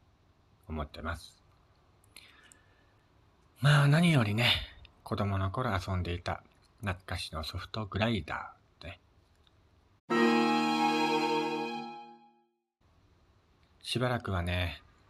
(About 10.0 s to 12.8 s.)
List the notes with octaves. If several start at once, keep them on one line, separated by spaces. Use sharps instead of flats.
D#3 A#3 F4 G5 G#5 E6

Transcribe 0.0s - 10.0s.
思ってます。まあ何よりね、子供の頃遊んでいた懐かしのソフトグライダーね。